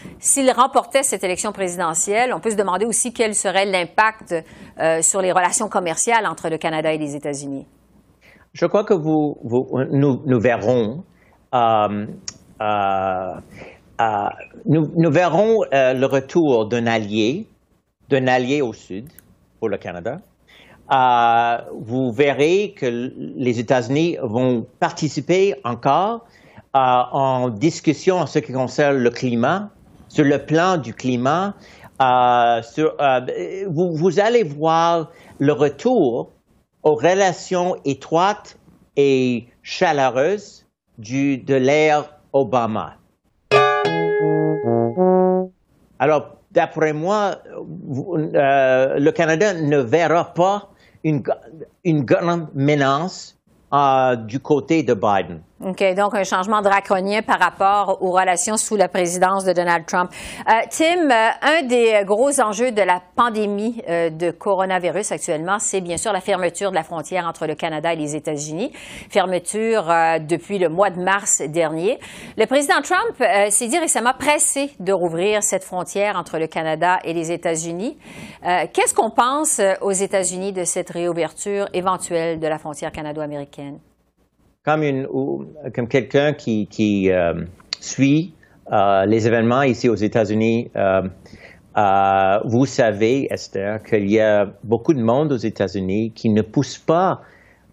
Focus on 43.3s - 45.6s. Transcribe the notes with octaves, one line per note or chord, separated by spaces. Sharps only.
G#4 D5 F#5
E3 G#4
D#3
A#2
F#3